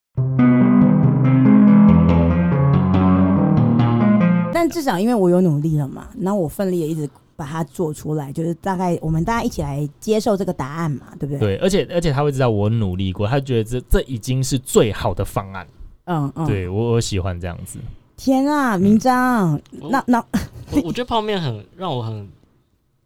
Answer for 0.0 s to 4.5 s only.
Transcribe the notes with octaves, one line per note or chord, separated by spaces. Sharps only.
C3
B3
G3
D#3
C3
C4
G#3
E3
E2
E2
F3
C#3
F#2
F#2
G3
D#3
A#2
A#2
G#3
F3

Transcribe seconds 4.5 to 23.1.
但至少因为我有努力了嘛，然后我奋力也一直把它做出来，就是大概我们大家一起来接受这个答案嘛，对不对？对，而且而且他会知道我努力过，他觉得这这已经是最好的方案。嗯嗯，对我我喜欢这样子。天啊，明章，嗯、那那我我觉得泡面很让我很。